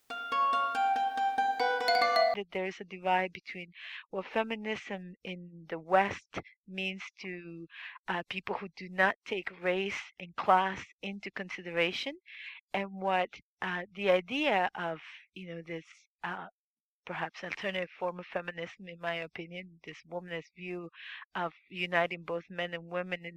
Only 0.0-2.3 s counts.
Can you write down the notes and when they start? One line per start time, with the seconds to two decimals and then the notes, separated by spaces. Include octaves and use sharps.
0.10 F5
0.32 C#5
0.53 F5
0.75 G5
0.96 G5
1.17 G5
1.38 G5
1.60 B4 F#5
1.80 B4
1.88 F5
1.95 F#5
2.01 D5 F5
2.16 E5